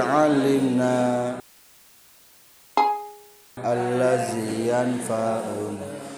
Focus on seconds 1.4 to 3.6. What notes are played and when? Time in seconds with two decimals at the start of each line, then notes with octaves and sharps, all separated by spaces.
2.77 G#4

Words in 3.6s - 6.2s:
الذي ينفعنا.